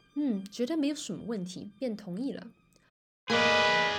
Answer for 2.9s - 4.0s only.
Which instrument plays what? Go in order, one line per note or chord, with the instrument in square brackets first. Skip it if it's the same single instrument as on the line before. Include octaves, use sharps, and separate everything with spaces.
[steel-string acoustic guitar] A#3 [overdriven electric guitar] G#4 D5 [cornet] B4 [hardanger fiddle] D#5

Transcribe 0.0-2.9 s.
嗯，觉得没有什么问题，便同意了。